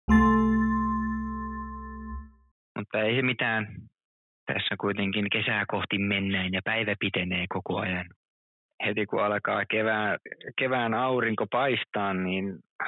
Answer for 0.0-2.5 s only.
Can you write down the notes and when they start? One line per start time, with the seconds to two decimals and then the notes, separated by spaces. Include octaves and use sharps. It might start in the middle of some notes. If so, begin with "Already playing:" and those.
0.08 C2 A3 C6 A6